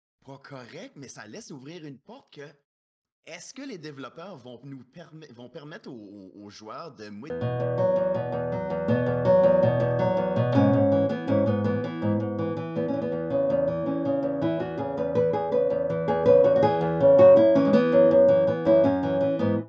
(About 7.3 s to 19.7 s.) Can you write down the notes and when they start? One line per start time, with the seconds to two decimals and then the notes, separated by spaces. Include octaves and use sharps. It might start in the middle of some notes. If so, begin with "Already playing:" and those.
Already playing: E2 B3
7.41 B2
7.60 E2
7.78 F#3
7.96 E2
8.14 B2
8.32 E2
8.52 F#3
8.70 E2
8.88 B2 B3
9.06 E2
9.25 F#3
9.43 E2
9.63 B2
9.80 E2
9.99 F#3
10.17 E2
10.36 B2
10.55 G#2 C#4
10.73 G#2
10.92 E3
11.09 E3 B3
11.27 G#2 C#4
11.46 G#2 B3
11.64 E3 B3
11.84 E3
12.02 G#2
12.20 G#2
12.39 E3
12.57 E3
12.76 E2 B3
12.88 C#4
12.94 E3
13.02 B3
13.12 E2
13.30 C#3
13.50 E2
13.68 E3
13.86 E2 C#4
14.05 C#3
14.23 E2
14.41 E3 E4
14.59 E2 F#4
14.78 C#3 G#4
14.97 E2 B4
15.15 E3 B4
15.33 E2 G#4
15.52 C#3 B4
15.70 E2
15.90 E3
16.08 E2 G#4
16.26 C#3 B4
16.44 E2 F#4
16.56 F#4
16.63 E3 G#4
16.81 E2
17.00 C#3
17.18 F#2 F#4
17.36 F#2 E4
17.55 E3 C#4
17.65 G#3
17.73 E3 B3
17.92 F#2
18.11 F#2
18.28 E3
18.47 E3 B3
18.65 F#2 E4
18.84 F#2 C#4
19.03 E3
19.21 E3
19.39 G#2 B3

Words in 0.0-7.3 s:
pas correct, mais ça laisse ouvrir une porte que est-ce que les développeurs vont nous vont permettre aux, joueurs de